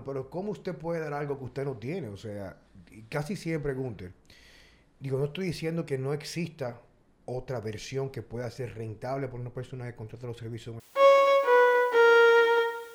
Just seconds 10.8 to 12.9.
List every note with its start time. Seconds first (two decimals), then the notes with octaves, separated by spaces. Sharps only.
10.97 C#5
11.44 B4
11.92 A#4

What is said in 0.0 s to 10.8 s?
Pero ¿cómo usted puede dar algo que usted no tiene? O sea, casi siempre, Gunter. Digo, no estoy diciendo que no exista otra versión que pueda ser rentable por una persona que contrata los servicios de un